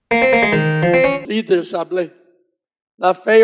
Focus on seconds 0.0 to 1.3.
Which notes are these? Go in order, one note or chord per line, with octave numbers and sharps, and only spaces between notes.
A#3
C4
A#3
G#3
D#3
F3
C4
C#4